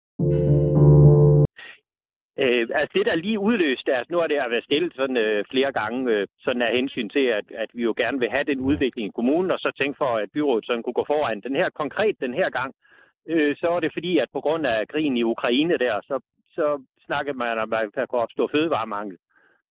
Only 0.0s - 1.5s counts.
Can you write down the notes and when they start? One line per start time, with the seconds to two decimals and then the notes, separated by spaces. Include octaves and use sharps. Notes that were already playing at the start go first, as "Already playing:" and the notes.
0.19 D2 D3 F3
0.47 D2 D3 F3
0.75 D2 D3 F3
1.03 D2 D3 F3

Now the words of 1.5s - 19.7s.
Øh, altså det, der lige udløst, altså nu har det været stillet sådan øh, flere gange, øh, sådan af hensyn til, at, at vi jo gerne vil have den udvikling i kommunen, og så tænke for, at byrådet sådan kunne gå foran. Den her konkret den her gang, øh, så er det fordi, at på grund af krigen i Ukraine der, så, så snakker man om, at der kunne opstå fødevaremangel.